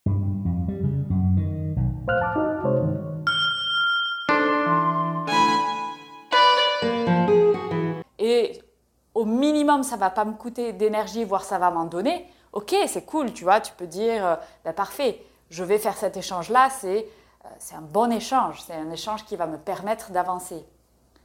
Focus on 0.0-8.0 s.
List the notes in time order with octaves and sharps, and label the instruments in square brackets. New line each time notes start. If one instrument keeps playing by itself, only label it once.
[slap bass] G2
F2
G3
C#3
F#2
D#3
B1
[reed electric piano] C#2 A2 C5 F5 F6 F#6
F2 A5 D6
D#4 F#4 D#5
C3 G#3 C5 C#5
G2 D#3
[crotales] F6
[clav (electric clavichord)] D4 [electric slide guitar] D#4 A4 C5 [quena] C6
[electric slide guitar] E3
[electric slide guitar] A2 D3 [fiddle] G#5 B5
[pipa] B4 [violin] D5
[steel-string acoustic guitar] A#3
F3
G#4
F#4
E3